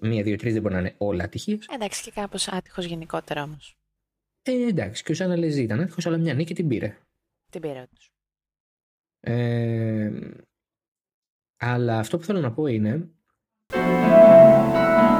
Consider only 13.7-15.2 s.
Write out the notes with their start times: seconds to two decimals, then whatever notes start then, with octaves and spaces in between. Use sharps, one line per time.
13.72 F3 B3 D4 F#4 A4 C5
14.01 D3 G#3 A3 E4 B4
14.22 C#3 F#3 A3 C4 A4
14.42 D3 A3
14.74 A#4 F#5 B5 E6 F#6
14.97 D3 G#3 A#3 B3 D4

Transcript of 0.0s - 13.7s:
Μία, δύο, τρεις δεν μπορεί να είναι όλα ατυχίες. Εντάξει και κάπως άτυχος γενικότερα όμως. Ε, εντάξει, και ο Ζαν Αλεζί ήταν άτυχος, αλλά μια νίκη την πήρε. Την πήρε όντως. Ε, αλλά αυτό που θέλω να πω είναι